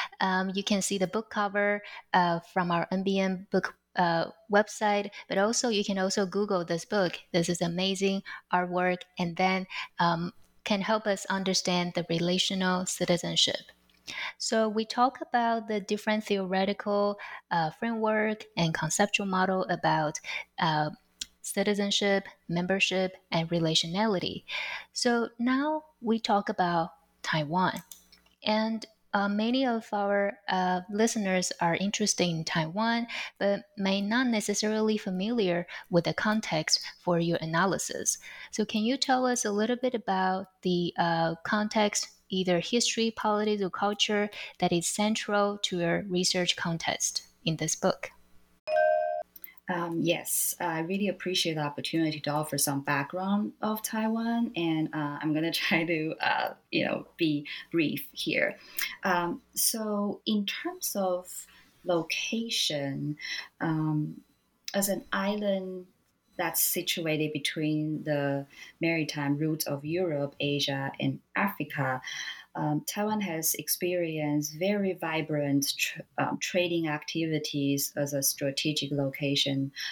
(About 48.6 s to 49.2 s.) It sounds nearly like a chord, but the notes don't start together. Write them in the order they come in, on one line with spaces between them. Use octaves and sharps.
D#5 F5 G6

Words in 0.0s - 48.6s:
um, you can see the book cover uh, from our NBN book uh, website, but also you can also Google this book. This is amazing artwork, and then um, can help us understand the relational citizenship. So we talk about the different theoretical uh, framework and conceptual model about uh, citizenship, membership, and relationality. So now we talk about Taiwan. And uh, many of our uh, listeners are interested in Taiwan, but may not necessarily familiar with the context for your analysis. So, can you tell us a little bit about the uh, context, either history, politics, or culture, that is central to your research context in this book?